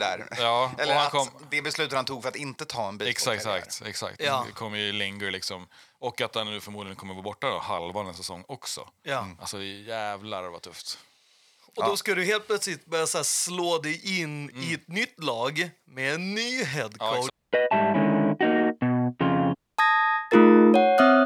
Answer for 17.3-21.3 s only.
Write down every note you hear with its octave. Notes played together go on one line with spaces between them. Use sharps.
B4 D#5
G#2 G3 E5 A5
D3 D#3 G#3 C#4 E4
A#3 D#4 F#4
B2
F2 C#3 F4
A5 D#6 G#6 A#6
A3 D#4 F4 G#4 A#4 A6
C#5 F#5
C4 C#5 E5 D#6 F6 F#6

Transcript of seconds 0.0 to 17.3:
där. Ja, Eller och han att kom- det beslutet han tog för att inte ta en Exakt, baseballkarriär. exakt. exakt. Ja. Det kommer ju linger liksom. Och att han nu förmodligen kommer vara borta då, halva den säsong också. Ja. Alltså jävlar vad tufft. Och då ska du helt plötsligt börja så slå dig in i ett nytt lag med en ny headcoach.